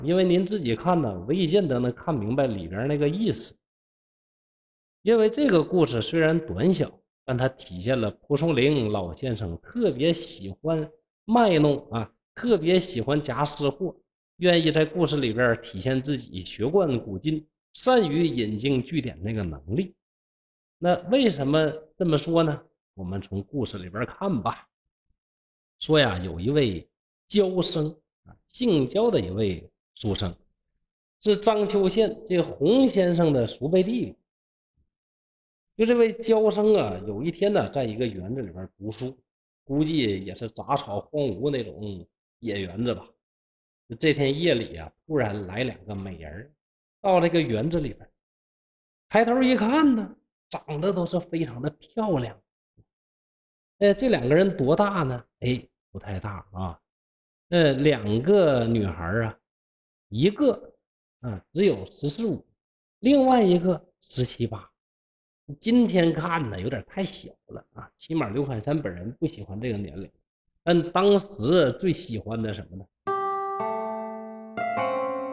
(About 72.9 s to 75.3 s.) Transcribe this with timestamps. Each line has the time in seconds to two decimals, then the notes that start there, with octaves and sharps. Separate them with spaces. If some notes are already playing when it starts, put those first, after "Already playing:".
73.07 G4
73.60 A3
74.57 E5 F5
74.77 C4 C#4 F#5